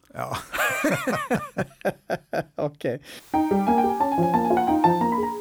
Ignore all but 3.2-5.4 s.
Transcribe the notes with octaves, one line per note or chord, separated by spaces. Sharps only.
D#4 G5
G3
A#3 G#5
G5
G4
G#5
C#4 A5
G#5
F3
G#5
A#3 A5
G#5
F4
F#5
D#4 G5
F3 A5
A#3 A#5
B5
G#4
A#5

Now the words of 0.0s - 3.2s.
Ja. Ok.